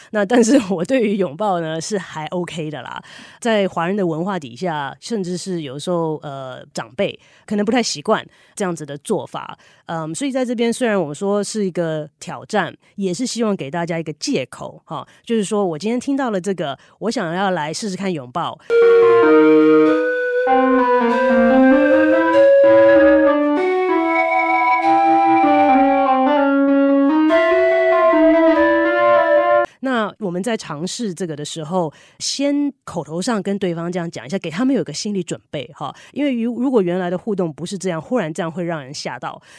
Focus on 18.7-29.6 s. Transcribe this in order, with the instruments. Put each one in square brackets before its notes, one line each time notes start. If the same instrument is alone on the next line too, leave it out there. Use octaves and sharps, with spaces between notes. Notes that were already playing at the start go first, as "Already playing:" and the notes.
Already playing: [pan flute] A#4
[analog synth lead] F#4
F4
D#4
[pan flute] B4
[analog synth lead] C4
B3
A#3
[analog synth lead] B3 [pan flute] C5
[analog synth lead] A#3
C4
D4
D#4
E4
[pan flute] C#5
[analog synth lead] E4
D#4
D4
[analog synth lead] F#4 [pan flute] F#5
[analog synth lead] E4
[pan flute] G5
[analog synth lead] D4
C4
C#4
C4
D4
C#4
C#4
C#4
D#4
[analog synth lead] F4 [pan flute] E5
[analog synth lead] F#4
F#4
F4
D#4
E4
D#4
[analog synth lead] E4 [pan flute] D5
[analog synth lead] F4
E4
F4